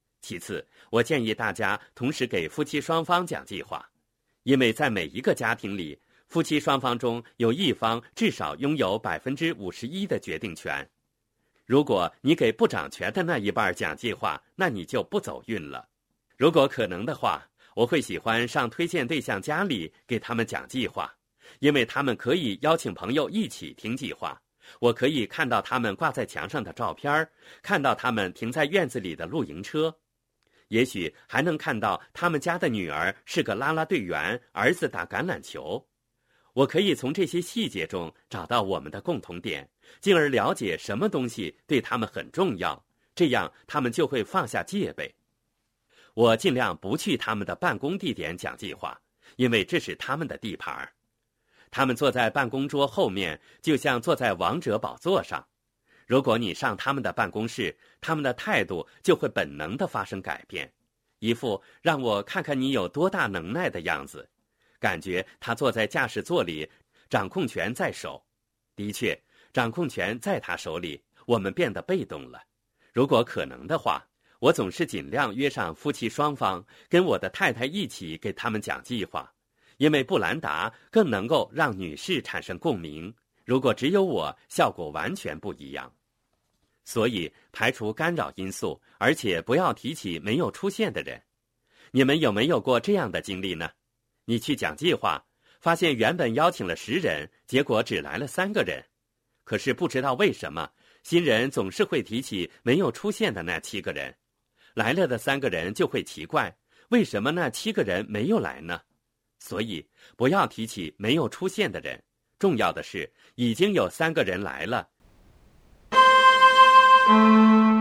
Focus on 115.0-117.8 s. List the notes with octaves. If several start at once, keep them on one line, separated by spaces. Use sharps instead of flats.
C5 C6
A3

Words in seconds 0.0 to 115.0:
其次，我建议大家同时给夫妻双方讲计划，因为在每一个家庭里，夫妻双方中有一方至少拥有百分之五十一的决定权。如果你给不掌权的那一半讲计划，那你就不走运了。如果可能的话，我会喜欢上推荐对象家里给他们讲计划，因为他们可以邀请朋友一起听计划。我可以看到他们挂在墙上的照片，看到他们停在院子里的露营车，也许还能看到他们家的女儿是个啦啦队员，儿子打橄榄球。我可以从这些细节中找到我们的共同点，进而了解什么东西对他们很重要，这样他们就会放下戒备。我尽量不去他们的办公地点讲计划，因为这是他们的地盘。他们坐在办公桌后面，就像坐在王者宝座上。如果你上他们的办公室，他们的态度就会本能的发生改变，一副让我看看你有多大能耐的样子。感觉他坐在驾驶座里，掌控权在手。的确，掌控权在他手里，我们变得被动了。如果可能的话，我总是尽量约上夫妻双方，跟我的太太一起给他们讲计划。因为布兰达更能够让女士产生共鸣，如果只有我，效果完全不一样。所以排除干扰因素，而且不要提起没有出现的人。你们有没有过这样的经历呢？你去讲计划，发现原本邀请了十人，结果只来了三个人。可是不知道为什么，新人总是会提起没有出现的那七个人，来了的三个人就会奇怪，为什么那七个人没有来呢？所以不要提起没有出现的人，重要的是已经有三个人来了。